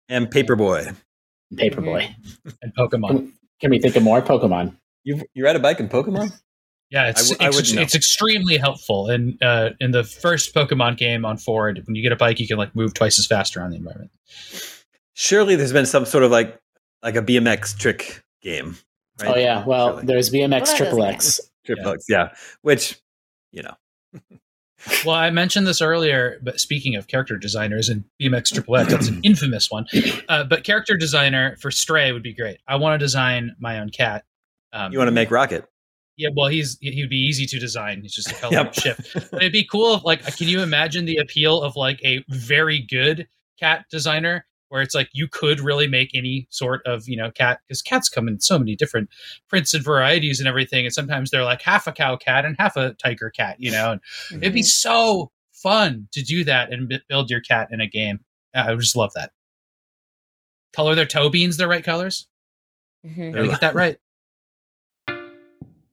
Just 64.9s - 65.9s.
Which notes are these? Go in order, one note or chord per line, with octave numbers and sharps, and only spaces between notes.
D4 F4